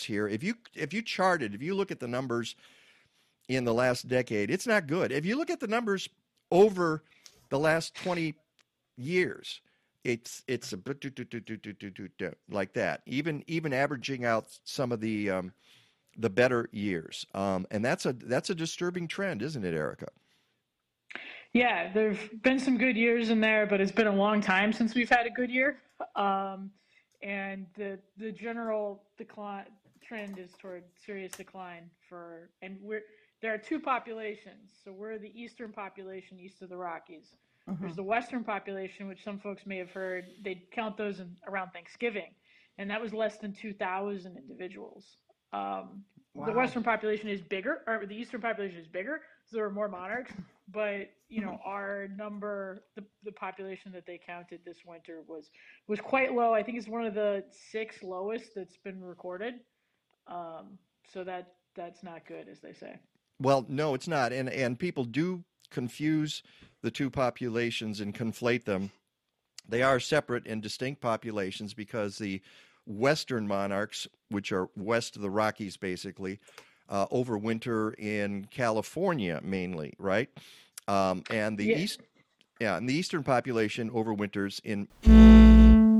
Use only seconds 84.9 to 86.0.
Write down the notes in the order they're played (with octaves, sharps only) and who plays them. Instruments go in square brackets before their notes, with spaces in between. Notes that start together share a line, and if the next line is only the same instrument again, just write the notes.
[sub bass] A#1 [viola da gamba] A3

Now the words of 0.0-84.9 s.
here. If you if you charted, if you look at the numbers in the last decade, it's not good. If you look at the numbers over the last twenty years, it's it's a like that. Even even averaging out some of the um, the better years, um, and that's a that's a disturbing trend, isn't it, Erika? Yeah, there've been some good years in there, but it's been a long time since we've had a good year. Um, and the the general decline trend is toward serious decline for and we're there are two populations. So we're the eastern population east of the Rockies. There's the western population, which some folks may have heard. They count those in, around Thanksgiving, and that was less than 2,000 individuals. Um, The western population is bigger, or the eastern population is bigger, so there are more monarchs. But you know, our number, the, the population that they counted this winter was was quite low. I think it's one of the six lowest that's been recorded. Um, so that that's not good, as they say. Well, no, it's not, and and people do confuse the two populations and conflate them. They are separate and distinct populations because the western monarchs, which are west of the Rockies, basically, uh, overwinter in California mainly, right? Um, and the east, yeah, and the eastern population overwinters in